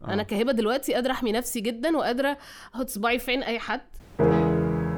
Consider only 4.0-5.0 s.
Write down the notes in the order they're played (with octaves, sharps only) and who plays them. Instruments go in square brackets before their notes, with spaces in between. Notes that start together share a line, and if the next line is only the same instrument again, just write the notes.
[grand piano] E2 C#3 G#3 B3 E4 [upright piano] A#4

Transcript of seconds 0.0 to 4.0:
آه. أنا كهبة دلوقتي قادرة أحمي نفسي جدا وقادرة أحط صباعي في عين أي حد